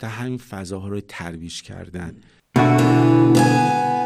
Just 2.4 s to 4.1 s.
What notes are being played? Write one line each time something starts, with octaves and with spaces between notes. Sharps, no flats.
B2 D3 A3 F#4
E3 B3
B3 G#4 G#5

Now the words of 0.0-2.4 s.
همین فضاها رو ترویج کردن.